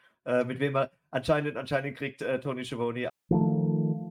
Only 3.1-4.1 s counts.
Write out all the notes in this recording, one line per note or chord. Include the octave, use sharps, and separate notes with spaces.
D#3 F3 A3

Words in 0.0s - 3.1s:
Äh, mit wem er anscheinend anscheinend kriegt, äh, Tony Schiavone